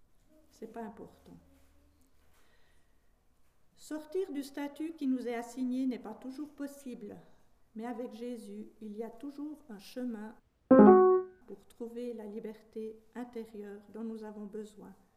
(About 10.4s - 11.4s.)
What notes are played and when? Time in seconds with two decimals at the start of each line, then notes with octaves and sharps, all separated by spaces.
10.71 C4
10.79 G#3
10.87 F#4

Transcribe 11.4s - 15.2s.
pour trouver la liberté intérieure dont nous avons besoin,